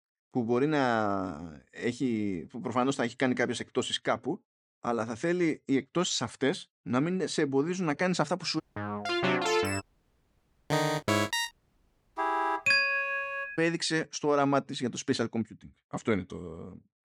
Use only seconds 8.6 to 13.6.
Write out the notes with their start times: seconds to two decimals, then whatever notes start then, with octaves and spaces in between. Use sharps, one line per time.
8.76 G#2
9.05 F4 F5
9.23 C3 F#3 D4
9.41 F4 A4
9.63 G2 E7
10.70 D3 D#3 D#4
11.08 G#2 E4 C#5
11.33 A#5 A#6 B6
12.18 E4 G4 G#4
12.66 C#5 G#6 D#7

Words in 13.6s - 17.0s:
έδειξε στο όραμά της για το spatial computing. Αυτό είναι το θέμα.